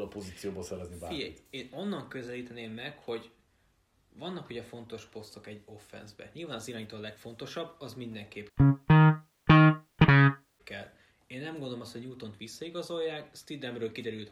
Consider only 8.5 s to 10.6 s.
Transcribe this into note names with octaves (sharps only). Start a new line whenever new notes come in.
C#3
D#3
D#3
D#3
C#3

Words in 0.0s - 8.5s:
a pozícióból szerezni Figyelj, bármit. én onnan közelíteném meg, hogy vannak ugye fontos posztok egy offenszbe. Nyilván az irányító a legfontosabb, az mindenképp